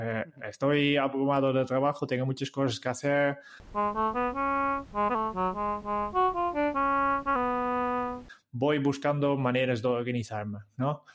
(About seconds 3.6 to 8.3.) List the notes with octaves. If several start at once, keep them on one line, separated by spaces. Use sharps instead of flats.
G#3
A3
B3
C#4
G#3
B3
A3
F#3
G#3
G#3
F#4
F4
D4
C#4
C#4
B3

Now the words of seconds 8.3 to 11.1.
voy buscando maneras de organizarme, ¿no?